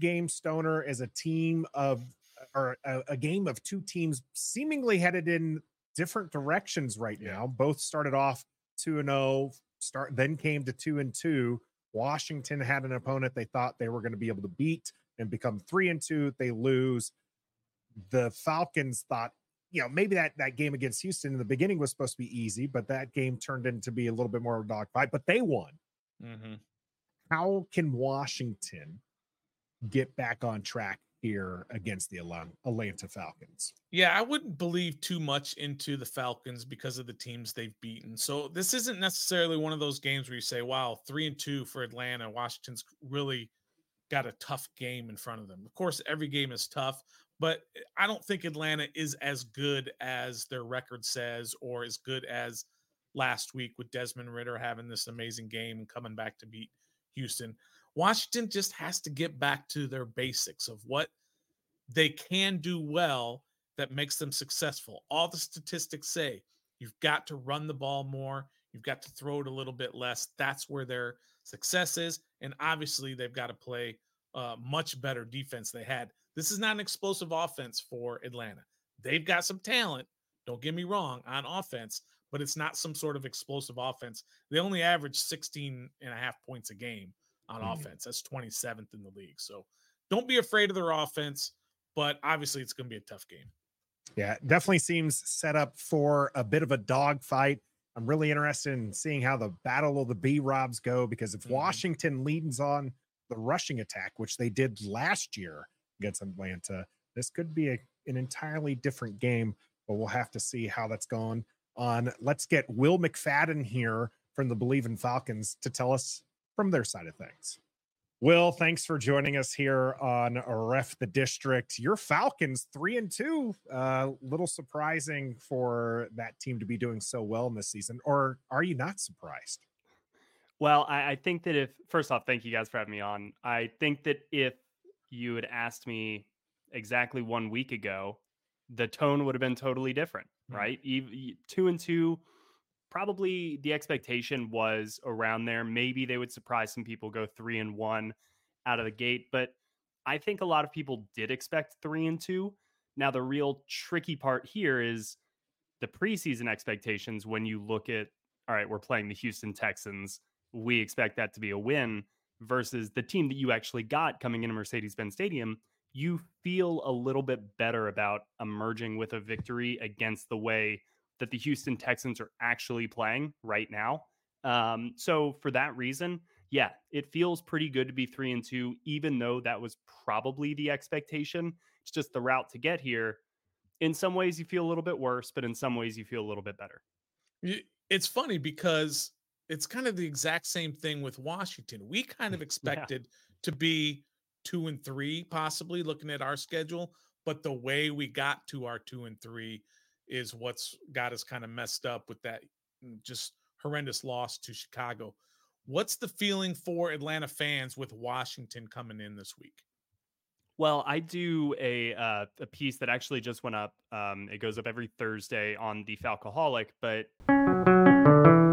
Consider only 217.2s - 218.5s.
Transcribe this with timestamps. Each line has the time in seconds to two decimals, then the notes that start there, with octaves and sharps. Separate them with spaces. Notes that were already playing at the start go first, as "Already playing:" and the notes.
217.29 C#4
217.47 F#3
217.66 F#3
217.86 C#4
218.05 D3
218.25 E3